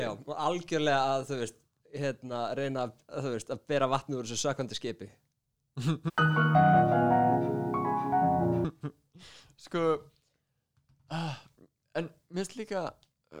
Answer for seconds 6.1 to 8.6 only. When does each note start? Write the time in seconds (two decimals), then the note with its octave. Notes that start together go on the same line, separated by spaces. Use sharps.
6.18 D#3 D#6 F#6
6.36 A#3 C#6 F6
6.55 F#2 D#5 F#5
6.73 A#2 D#5 F#5
6.92 B3 F5 G#5
7.10 F3 F#5 A#5
7.29 C#3
7.47 G#3
7.67 C#3
7.74 C#6
7.84 G#3 G#5 B5
8.04 C#3 G#5
8.12 F#5 A#5
8.22 F2
8.40 A#2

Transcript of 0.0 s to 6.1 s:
Já, og algjörlega að, þú veist hérna, reyna, að, þú veist, að bera vatni úr þessu sökandi skipi.